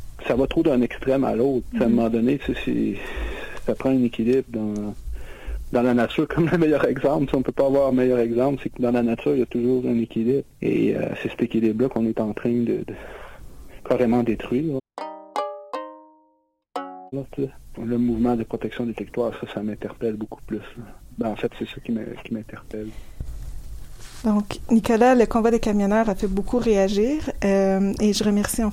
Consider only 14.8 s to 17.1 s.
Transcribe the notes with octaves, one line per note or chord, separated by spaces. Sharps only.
G3 D#4
G#4 D5
D#4 C5
F#3 C#4 F#5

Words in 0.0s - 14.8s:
Ça va trop d'un extrême à l'autre. À un moment donné, c'est- ça prend un équilibre dans, dans la nature. Comme le meilleur exemple, si on peut pas avoir un meilleur exemple, c'est que dans la nature, il y a toujours un équilibre. Et euh, c'est cet équilibre-là qu'on est en train de, de carrément détruire.